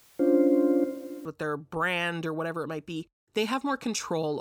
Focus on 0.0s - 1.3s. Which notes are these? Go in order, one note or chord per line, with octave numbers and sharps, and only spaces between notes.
C#4 D4 F4 C5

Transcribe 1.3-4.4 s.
with their brand or whatever it might be, they have more control